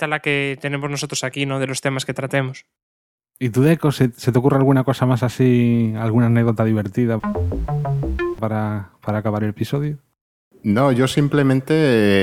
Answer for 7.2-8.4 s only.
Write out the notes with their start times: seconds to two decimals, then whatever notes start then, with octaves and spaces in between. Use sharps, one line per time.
7.24 G#3
7.35 F2
7.52 A1
7.68 D3
7.85 C#3
8.03 C2
8.19 F4